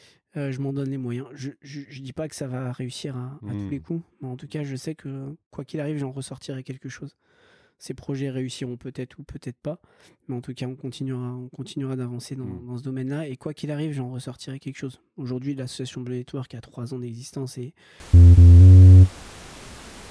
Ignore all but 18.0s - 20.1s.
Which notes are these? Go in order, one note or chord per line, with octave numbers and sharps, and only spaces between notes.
F2
F2
F#2